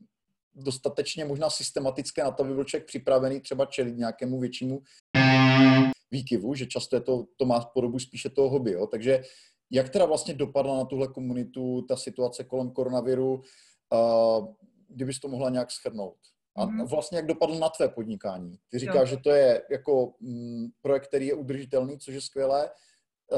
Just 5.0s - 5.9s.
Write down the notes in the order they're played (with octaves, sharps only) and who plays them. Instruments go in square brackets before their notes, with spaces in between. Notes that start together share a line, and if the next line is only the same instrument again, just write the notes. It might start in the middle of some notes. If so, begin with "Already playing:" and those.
[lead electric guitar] C3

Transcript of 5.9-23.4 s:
výkyvu, že často je to, to má podobu spíše toho hobby, jo? takže jak teda vlastně dopadla na tuhle komunitu ta situace kolem koronaviru, kdybys to mohla nějak schrnout? A mm-hmm. vlastně jak dopadlo na tvé podnikání? Ty říkáš, jo. že to je jako mm, projekt, který je udržitelný, což je skvělé.